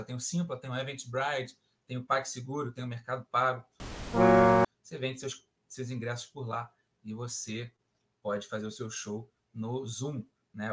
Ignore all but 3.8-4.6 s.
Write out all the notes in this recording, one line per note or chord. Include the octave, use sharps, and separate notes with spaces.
A#2 F#3 A#3